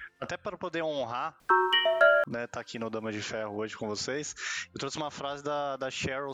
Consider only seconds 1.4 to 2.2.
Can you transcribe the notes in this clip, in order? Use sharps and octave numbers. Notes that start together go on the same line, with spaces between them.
F#4 A#5 C#6 E6 G6
A#6 D7 F#7 G7
E5
D5 E5 F6 G#6